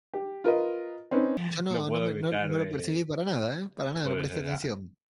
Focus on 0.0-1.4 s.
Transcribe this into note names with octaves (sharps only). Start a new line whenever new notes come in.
G4
F4 A#4 B4 D#5
C4 C#4 D#4 B4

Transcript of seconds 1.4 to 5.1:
Yo no, no, lo percibí para nada, ¿eh? Para nada, no presté atención.